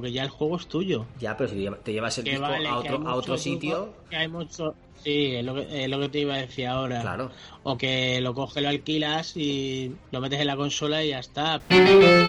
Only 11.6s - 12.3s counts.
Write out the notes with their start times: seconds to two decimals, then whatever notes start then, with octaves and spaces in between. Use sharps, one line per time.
11.71 F#3 D4
11.86 G3 D#4
12.01 F3 A4